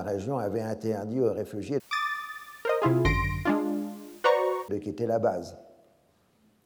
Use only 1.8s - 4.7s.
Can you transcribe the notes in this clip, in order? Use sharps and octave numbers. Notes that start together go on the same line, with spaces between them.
D6 D#6 A6
A#4 C5 D#5
C3 E4 F4 G#4
G#1 F#2 D3 C6 A#6 D7
G#3 D4 F4
F#4 B4 C5 D5 A#5 C#6